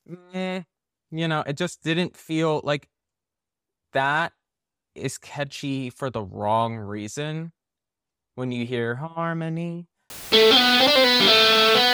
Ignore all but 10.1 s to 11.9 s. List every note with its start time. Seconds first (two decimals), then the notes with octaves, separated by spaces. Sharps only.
10.33 A3
10.51 C4
10.56 B3
10.80 C4
10.87 D4
10.95 C4
11.04 B3
11.20 G3
11.27 A3
11.75 B3